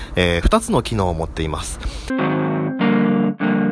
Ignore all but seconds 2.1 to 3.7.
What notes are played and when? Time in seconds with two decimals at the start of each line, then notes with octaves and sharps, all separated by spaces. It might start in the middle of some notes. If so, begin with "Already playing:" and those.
Already playing: C4 C5
2.18 G#2 D#3 F#3
2.79 F2 D3 G3 A#3
3.40 F2 D3 G3 A#3